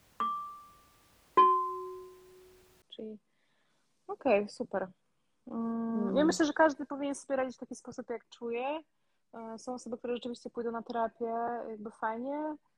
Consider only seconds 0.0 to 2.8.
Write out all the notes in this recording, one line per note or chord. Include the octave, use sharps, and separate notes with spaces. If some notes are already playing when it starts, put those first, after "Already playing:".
D6
F#4